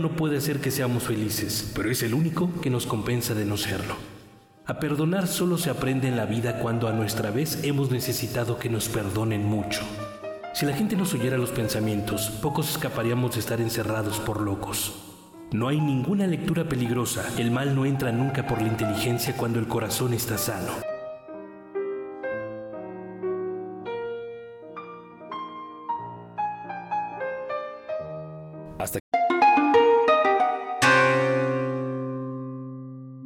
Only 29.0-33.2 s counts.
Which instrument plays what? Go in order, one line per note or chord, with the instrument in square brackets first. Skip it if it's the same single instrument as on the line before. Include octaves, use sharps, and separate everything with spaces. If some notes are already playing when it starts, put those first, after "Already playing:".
[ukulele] F5
F4
G#5
D4
A#4
D#5
G4
F#5
[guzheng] C3 C#4 F4 F#5 G5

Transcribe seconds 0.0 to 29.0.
no puede hacer que seamos felices, pero es el único que nos compensa de no serlo. A perdonar solo se aprende en la vida cuando a nuestra vez hemos necesitado que nos perdonen mucho. Si la gente nos oyera los pensamientos, pocos escaparíamos de estar encerrados por locos. No hay ninguna lectura peligrosa, el mal no entra nunca por la inteligencia cuando el corazón está sano. Hasta